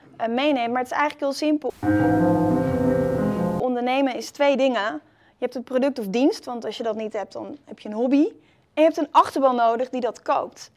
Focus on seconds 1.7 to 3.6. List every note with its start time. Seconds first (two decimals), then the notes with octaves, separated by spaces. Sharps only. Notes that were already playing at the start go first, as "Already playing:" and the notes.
1.83 G#2
2.00 A1
2.17 F3
2.34 A1
2.50 C3
2.68 E2
2.84 C3
3.01 E1
3.18 G#3
3.35 F3